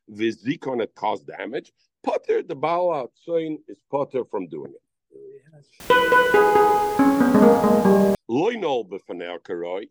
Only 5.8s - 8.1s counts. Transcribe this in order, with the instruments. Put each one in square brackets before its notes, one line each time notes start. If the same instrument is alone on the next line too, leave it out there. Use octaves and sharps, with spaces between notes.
[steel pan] B4
B4
G#4
G#4
C#4
B3
G#3
A#3
G#3
G3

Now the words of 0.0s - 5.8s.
The Zikon had caused damage. Potter, the Baal Sain is Potter from doing it.